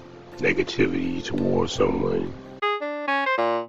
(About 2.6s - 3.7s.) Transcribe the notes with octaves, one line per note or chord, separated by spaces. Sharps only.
G#4
D4
C#4
C5
A#2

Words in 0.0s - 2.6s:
negativity towards someone